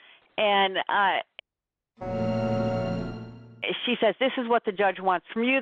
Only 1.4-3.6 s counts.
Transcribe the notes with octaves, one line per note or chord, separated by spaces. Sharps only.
D1 F2 A#2 F#3 A3 F6